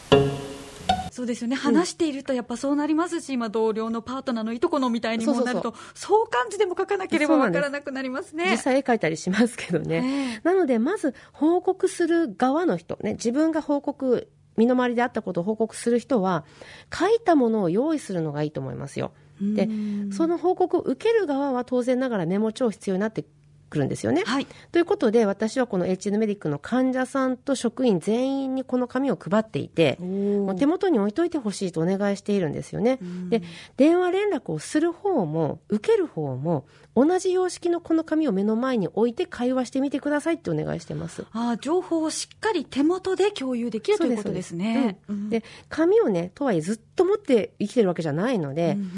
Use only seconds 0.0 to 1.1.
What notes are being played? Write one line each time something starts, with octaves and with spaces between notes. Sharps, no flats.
C#3
F#5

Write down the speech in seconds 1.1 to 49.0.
そうですよね。話しているとやっぱそうなりますし、今同僚のパートナーのいとこのみたいにもなると、相関図でも書かなければわからなくなりますね。実際絵描いたりしますけどね。ええなので、まず報告する側の人、ね、自分が報告、身の回りであったことを報告する人は、書いたものを用意するのがいいと思いますよ。でうん、その報告を受ける側は当然ながらメモ帳必要になってくるんですよね。はい。ということで、私はこの HN メディックの患者さんと職員全員にこの紙を配っていて、もう手元に置いといてほしいとお願いしているんですよね。で、電話連絡をする方も、受ける方も、同じ様式のこの紙を目の前に置いて会話してみてくださいってお願いしてます。ああ、情報をしっかり手元で共有できるということですね。ですうんで、紙をね、とはいえずっとと持って生きてるわけじゃないので、